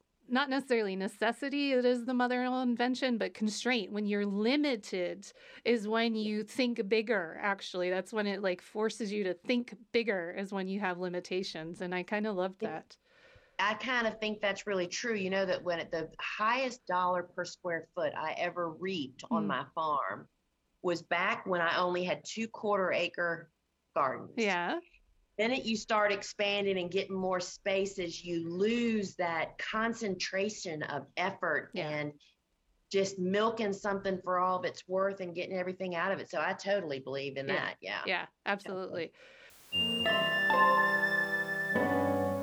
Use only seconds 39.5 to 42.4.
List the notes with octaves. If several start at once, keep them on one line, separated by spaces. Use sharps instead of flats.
F2 A#3 F7
E3 G3 E5 C6 A6
C5 A5
G2 B3 C#4 D4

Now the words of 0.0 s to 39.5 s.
not necessarily necessity it is the mother of invention but constraint when you're limited is when you think bigger actually that's when it like forces you to think bigger is when you have limitations and i kind of love that I kind of think that's really true. You know that when the highest dollar per square foot I ever reaped on mm. my farm was back when I only had two quarter acre gardens. Yeah. Then it, you start expanding and getting more spaces, you lose that concentration of effort yeah. and just milking something for all of its worth and getting everything out of it. So I totally believe in yeah. that. Yeah. Yeah, absolutely.